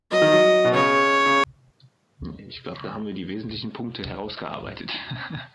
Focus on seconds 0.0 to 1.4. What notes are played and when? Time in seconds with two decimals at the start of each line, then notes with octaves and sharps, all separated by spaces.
0.11 F#3 D#5
0.22 D#3
0.32 F#3
0.64 B2
0.74 C#3 C#5
1.26 C#3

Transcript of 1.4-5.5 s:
Ich glaube, da haben wir die wesentlichen Punkte herausgearbeitet.